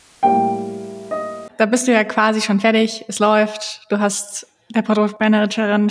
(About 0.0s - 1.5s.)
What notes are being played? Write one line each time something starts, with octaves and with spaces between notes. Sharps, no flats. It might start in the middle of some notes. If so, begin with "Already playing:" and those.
A2 G3 A#3 G5
D#5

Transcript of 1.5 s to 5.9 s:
da bist du ja quasi schon fertig, es läuft, du hast der Produktmanagerin